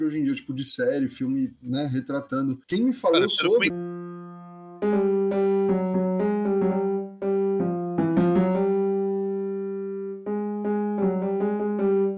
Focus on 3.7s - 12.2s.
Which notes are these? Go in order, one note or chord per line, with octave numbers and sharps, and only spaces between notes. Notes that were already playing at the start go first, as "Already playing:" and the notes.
Already playing: F3
G#3
G3
G3
F#3
F#3
G#3
G3
F#3
G3
G3
F3
E3
F3
F#3
G3
G#3
G#3
G3
F#3
G3
G#3
G#3
G3